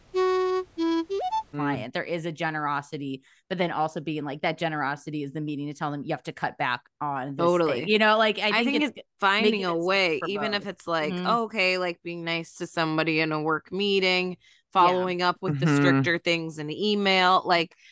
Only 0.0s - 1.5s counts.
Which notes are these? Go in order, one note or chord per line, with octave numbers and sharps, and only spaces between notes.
F#4
E4
G4
F#5
A5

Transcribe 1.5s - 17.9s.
a client, there is a generosity, but then also being like that generosity is the meeting to tell them you have to cut back on totally. Thing. You know, like I think, I think it's, it's, finding a way, even both. if it's like mm-hmm. okay, like being nice to somebody in a work meeting, following yeah. up with mm-hmm. the stricter things in email, like